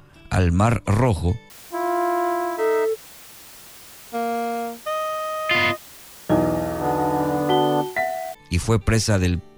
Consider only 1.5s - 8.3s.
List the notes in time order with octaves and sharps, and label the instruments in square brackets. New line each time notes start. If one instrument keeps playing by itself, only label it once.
[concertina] E4 [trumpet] F4
[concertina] D#4 E5 [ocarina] A4
[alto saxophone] A#3
D#5
[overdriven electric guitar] B3 F4
[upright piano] B1 E2 [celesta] D#5
[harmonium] D3 B3 D4
[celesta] F#4 A5 G7 [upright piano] F#5
[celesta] E5 F#5 [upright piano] B6